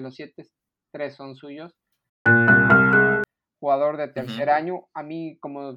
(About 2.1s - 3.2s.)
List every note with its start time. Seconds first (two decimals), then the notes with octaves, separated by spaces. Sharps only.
2.26 A#2 F#6
2.47 C2 F#6
2.70 C2 F6
2.93 G#3 F#6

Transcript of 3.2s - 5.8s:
Jugador de tercer año, a mí, como